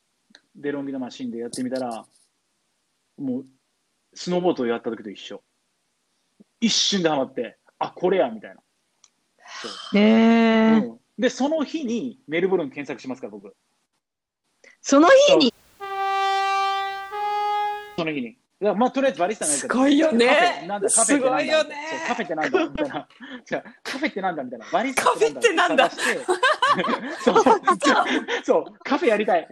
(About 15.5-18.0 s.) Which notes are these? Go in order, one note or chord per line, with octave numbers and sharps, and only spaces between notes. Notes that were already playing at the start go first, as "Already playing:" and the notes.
G4
G#4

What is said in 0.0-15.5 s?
デロンギのマシンでやってみたら、もう、スノーボードをやった時と一緒。一瞬でハマって、あ、これや、みたいな。そうんで、その日にメルボルン検索しますから、僕。その日に？